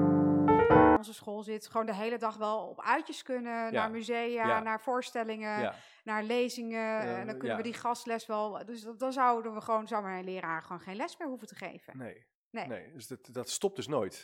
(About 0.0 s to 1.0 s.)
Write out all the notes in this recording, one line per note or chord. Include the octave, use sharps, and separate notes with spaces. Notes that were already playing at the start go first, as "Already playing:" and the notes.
Already playing: G2 D3 F3
A4
A#4
D#2 D#3 A4 B4